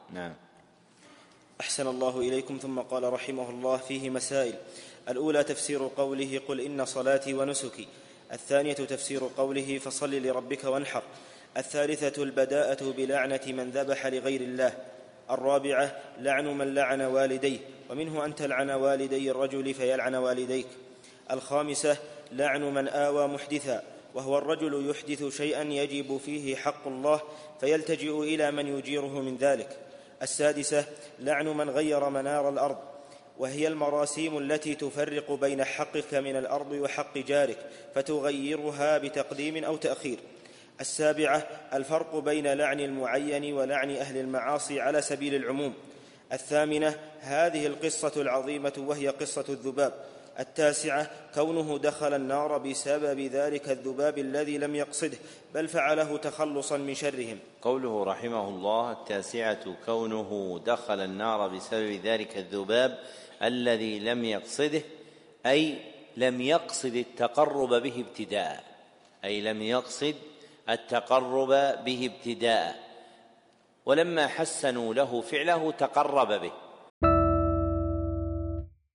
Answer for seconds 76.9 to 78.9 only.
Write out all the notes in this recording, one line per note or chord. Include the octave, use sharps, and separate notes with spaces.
C2 F2 E4 D5 E5 E6